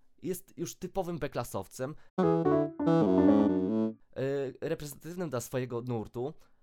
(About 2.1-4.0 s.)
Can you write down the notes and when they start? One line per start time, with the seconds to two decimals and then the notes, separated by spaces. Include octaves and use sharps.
2.18 F#3
2.23 E3 G#4
2.44 D3 F#4
2.51 E4
2.79 D4
2.86 E3
3.02 G#2
3.07 F#2 E4
3.18 D4
3.27 G#2 C#4
3.39 D4
3.48 F#2
3.69 A2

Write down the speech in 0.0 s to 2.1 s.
jest już typowym beklasowcem,